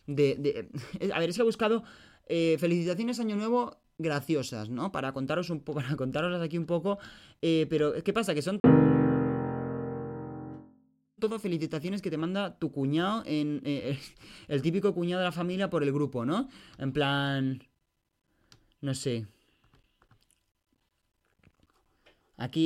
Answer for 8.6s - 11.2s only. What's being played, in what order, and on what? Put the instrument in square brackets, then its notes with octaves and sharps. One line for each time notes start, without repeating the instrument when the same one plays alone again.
[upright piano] F1 D#3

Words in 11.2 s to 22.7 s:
todo felicitaciones que te manda tu cuñado en. Eh, el típico cuñado de la familia por el grupo, ¿no? En plan. No sé. Aquí,